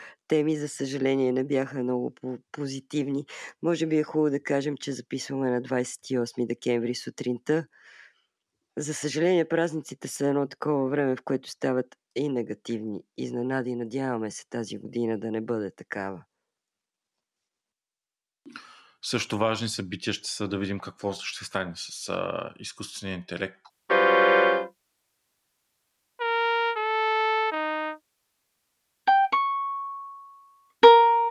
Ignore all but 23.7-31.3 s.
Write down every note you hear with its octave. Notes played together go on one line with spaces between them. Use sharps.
F#3 G3 C#4 F4 B4 C5
A#4
A4
D#4
G5
C#6
A#4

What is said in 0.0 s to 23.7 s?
теми. За съжаление не бяха много позитивни. Може би е хубаво да кажем, че записваме на 28 декември сутринта. За съжаление празниците са едно такова време, в което стават и негативни изненади. Надяваме се тази година да не бъде такава. Също важни събития ще са да видим какво ще стане с а, изкуствения интелект, по